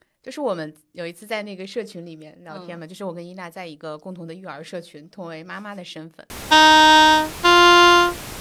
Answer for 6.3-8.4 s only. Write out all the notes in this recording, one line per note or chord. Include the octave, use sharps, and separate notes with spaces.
D#4
F4